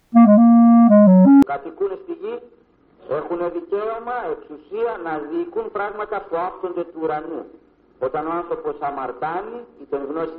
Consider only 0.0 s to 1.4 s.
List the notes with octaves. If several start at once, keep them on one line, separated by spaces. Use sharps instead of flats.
A#3
G#3
A#3
G#3
F#3
C#4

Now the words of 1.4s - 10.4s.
κατοικούν στη γη έχουν δικαίωμα, εξουσία να διοικούν πράγματα που άπτονται του ουρανού. Όταν ο άνθρωπος αμαρτάνει, είτε γνώση